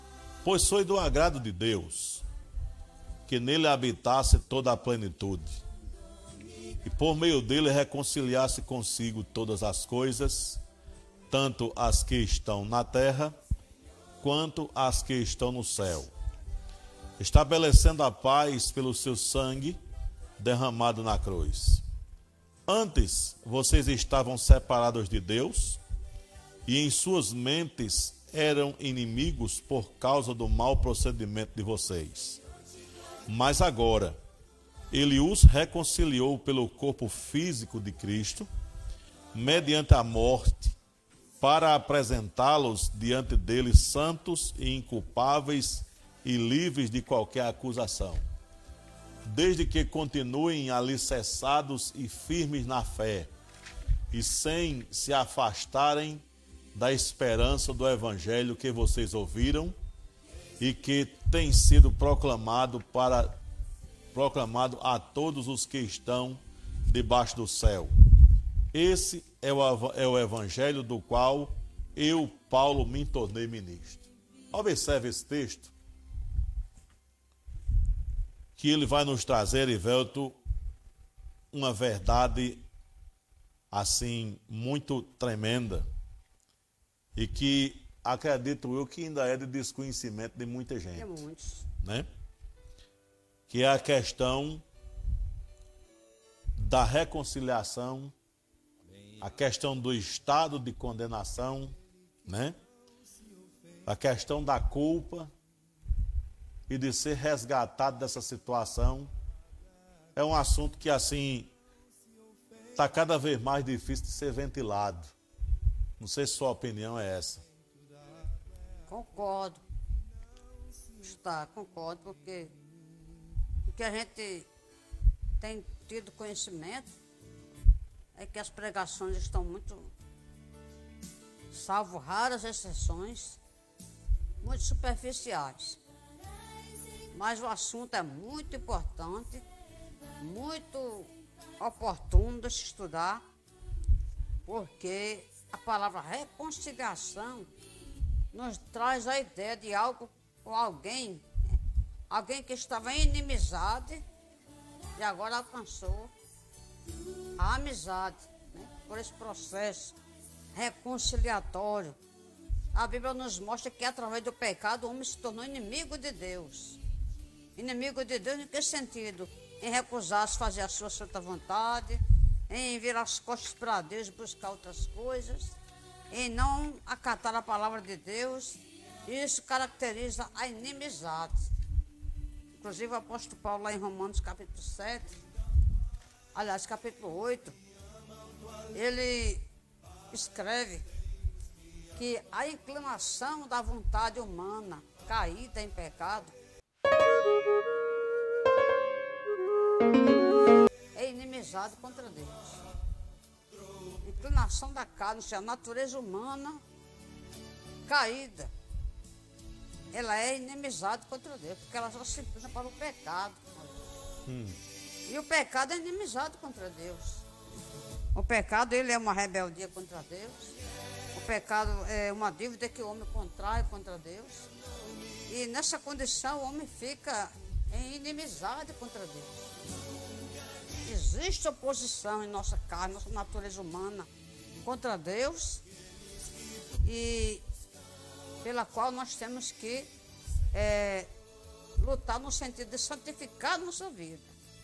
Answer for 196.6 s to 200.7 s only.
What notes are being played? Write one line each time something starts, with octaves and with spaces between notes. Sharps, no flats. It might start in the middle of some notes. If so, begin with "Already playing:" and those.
C#5
D#5
C#5
A#4
G#4
G#4
A#4
C5
C#5
C5
G#4
F#4
G#4
A#3
C4
C#4 G#4
F#4
G#4
A#3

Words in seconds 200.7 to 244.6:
é inimizade contra Deus. Inclinação da carne, ou seja, a natureza humana caída, ela é inimizade contra Deus, porque ela só se inclina para o pecado. Hum. E o pecado é inimizade contra Deus. O pecado, ele é uma rebeldia contra Deus. O pecado é uma dívida que o homem contrai contra Deus. E nessa condição o homem fica em inimizade contra Deus. Existe oposição em nossa carne, nossa natureza humana contra Deus e pela qual nós temos que é, lutar no sentido de santificar nossa vida,